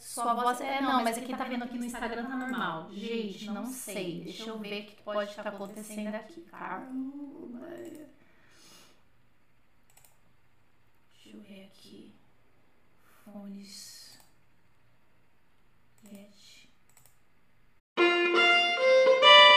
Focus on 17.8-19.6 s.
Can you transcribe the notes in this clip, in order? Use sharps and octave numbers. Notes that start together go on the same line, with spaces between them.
F4
F5
C5
D5 B5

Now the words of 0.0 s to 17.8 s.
Sua voz. É, não, mas aqui tá vendo aqui no Instagram tá normal. Gente, não sei. Deixa eu ver o que pode estar acontecendo aqui. Caramba. Deixa eu ver aqui. Fones. Get.